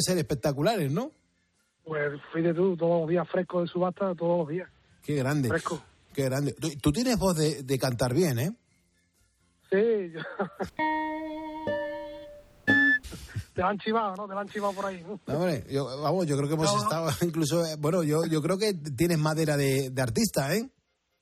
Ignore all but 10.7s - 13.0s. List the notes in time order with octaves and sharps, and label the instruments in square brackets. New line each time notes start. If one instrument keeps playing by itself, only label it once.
[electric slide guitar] D#4
[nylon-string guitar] D5
[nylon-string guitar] C#4 D#5 [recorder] A6